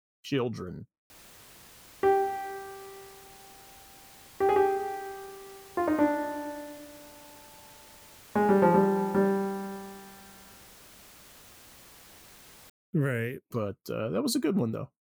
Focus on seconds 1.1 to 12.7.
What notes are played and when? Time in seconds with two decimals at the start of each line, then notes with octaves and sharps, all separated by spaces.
2.03 G4
4.40 G4
4.49 G#4
4.56 G4
5.77 F4
5.88 D#4
5.99 D4
8.35 G#3
8.49 G3
8.62 F3
8.74 G3
9.14 G3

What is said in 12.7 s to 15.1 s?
Right. but uh that was a good one though.